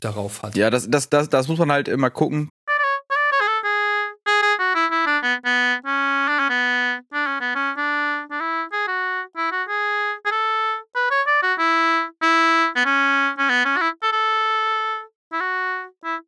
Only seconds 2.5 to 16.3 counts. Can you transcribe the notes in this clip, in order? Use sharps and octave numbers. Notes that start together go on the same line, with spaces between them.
D5
D5
C#5
C#5
D5
C#5
G#4
A4
G#4
G#4
G#4
F#4
E4
E4
D4
B3
B3
C#4
D4
C#4
B3
D4
C#4
B3
C#4
D4
D4
E4
G#4
F#4
E4
F#4
G#4
G#4
A4
B4
C#5
D5
F#4
E4
E4
B3
C#4
C#4
B3
C#4
F#4
E4
A4
A4
E4
F#4
E4